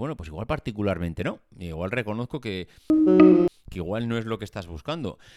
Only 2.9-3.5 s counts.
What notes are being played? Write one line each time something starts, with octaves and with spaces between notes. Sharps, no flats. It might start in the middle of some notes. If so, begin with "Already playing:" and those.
Already playing: D#4
F#3
D#4
F3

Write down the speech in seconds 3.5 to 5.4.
igual no es lo que estás buscando.